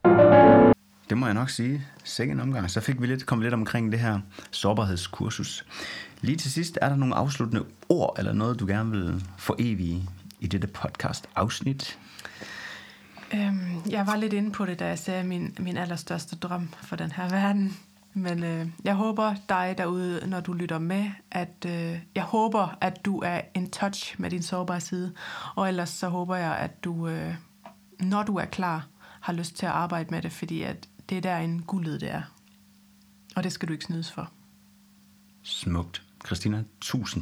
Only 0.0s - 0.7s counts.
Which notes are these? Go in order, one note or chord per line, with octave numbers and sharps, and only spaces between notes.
A1 G#2 F3 F4
D4
C#4
A3
B3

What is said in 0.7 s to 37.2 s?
Det må jeg nok sige. Sikke en omgang. Så fik vi lidt, kom lidt omkring det her sårbarhedskursus. Lige til sidst, er der nogle afsluttende ord, eller noget, du gerne vil få evige i dette podcast afsnit? Øhm, jeg var lidt inde på det, da jeg sagde min, min allerstørste drøm for den her verden. Men øh, jeg håber dig derude, når du lytter med, at øh, jeg håber, at du er in touch med din sårbare side. Og ellers så håber jeg, at du, øh, når du er klar, har lyst til at arbejde med det, fordi at det er der en guldet det er. Og det skal du ikke snydes for. Smukt. Christina, tusind